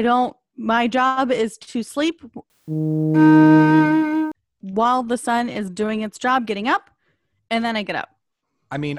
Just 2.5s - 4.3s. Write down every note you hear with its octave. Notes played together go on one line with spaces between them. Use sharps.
D#3
D#4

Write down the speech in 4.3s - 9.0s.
while the sun is doing its job, getting up, and then I get up. I mean,